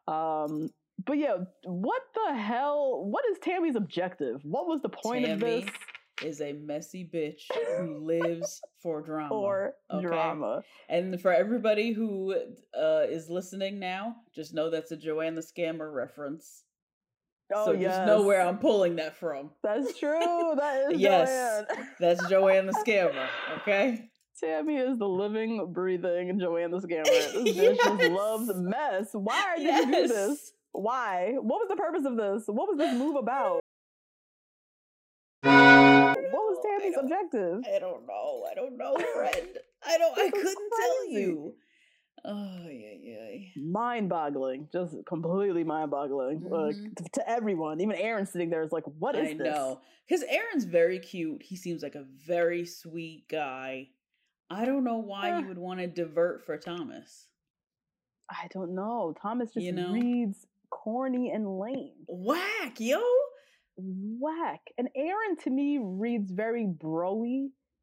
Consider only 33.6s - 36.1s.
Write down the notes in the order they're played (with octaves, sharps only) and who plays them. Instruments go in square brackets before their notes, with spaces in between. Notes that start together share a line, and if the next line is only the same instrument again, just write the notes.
[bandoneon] C#3 [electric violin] B4 F#5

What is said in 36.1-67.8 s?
What was know. I Tammy's objective? I don't know. I don't know, friend. I don't I couldn't tell you. Oh yeah, yeah. Mind-boggling, just completely mind-boggling. Like Mhm. to, to everyone, even Aaron sitting there is like, "What is I this?" know. Because Aaron's very cute. He seems like a very sweet guy. I don't know why Eh. you would want to divert for Thomas. I don't know. Thomas just You know? reads corny and lame. Whack, yo. whack. And Aaron to me reads very broy,